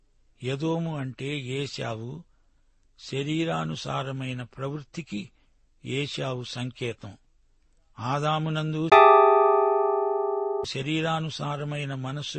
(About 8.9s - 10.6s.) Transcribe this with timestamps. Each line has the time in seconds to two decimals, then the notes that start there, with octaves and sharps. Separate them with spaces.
8.92 G4 G#4 E5 A5 D6 D#6